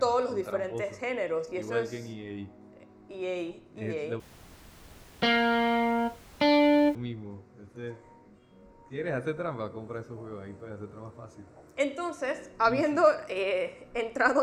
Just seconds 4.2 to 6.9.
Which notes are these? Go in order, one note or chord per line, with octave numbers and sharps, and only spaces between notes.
A#3
D4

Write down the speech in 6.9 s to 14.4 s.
mismo. Este, ¿Quieres hacer trampa? Compra esos juegos ahí puedes hacer trampa fácil. Entonces, habiendo eh, entrado